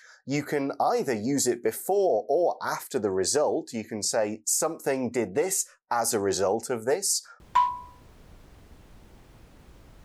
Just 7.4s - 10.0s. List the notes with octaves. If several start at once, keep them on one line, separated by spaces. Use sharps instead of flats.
B5 C6